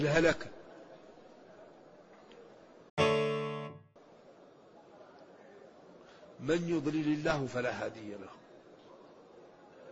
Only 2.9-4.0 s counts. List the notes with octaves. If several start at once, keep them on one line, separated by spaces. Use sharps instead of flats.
D3 A3 C#5 D#6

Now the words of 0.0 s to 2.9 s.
الهلكة